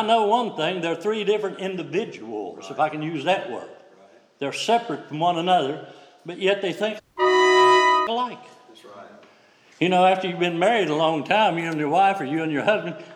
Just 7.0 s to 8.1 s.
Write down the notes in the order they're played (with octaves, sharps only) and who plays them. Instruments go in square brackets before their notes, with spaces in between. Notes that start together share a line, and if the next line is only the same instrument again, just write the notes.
[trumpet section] D#4 E4 D#6 [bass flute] F#4 [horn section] D#5 B5